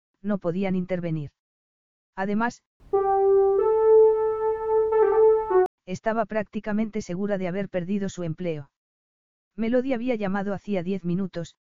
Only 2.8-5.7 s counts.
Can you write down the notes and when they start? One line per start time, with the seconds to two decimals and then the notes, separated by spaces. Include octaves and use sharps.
2.93 G4
3.58 A4
4.92 A4
5.02 G4
5.12 A4
5.50 F#4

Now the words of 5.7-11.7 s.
estaba prácticamente segura de haber perdido su empleo. Melody había llamado hacía diez minutos,